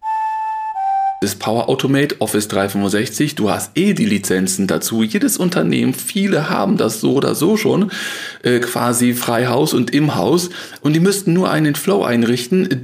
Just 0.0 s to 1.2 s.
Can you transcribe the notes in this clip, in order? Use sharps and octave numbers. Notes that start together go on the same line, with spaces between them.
A5
G5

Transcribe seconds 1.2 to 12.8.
es Power Automate, Office 365, du hast eh die Lizenzen dazu. Jedes Unternehmen, viele haben das so oder so schon, äh, quasi frei Haus und im Haus. Und die müssten nur einen Flow einrichten,